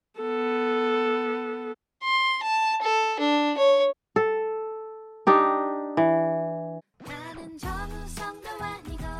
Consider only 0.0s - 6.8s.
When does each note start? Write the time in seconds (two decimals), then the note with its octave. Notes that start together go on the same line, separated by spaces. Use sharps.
0.19 B3 A4
2.03 C6
2.43 A5
2.82 A4
3.19 D4
3.58 C#5
4.16 A4
5.27 D4 D#4 G4
5.97 E3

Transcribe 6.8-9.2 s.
나는 정우성도 아니고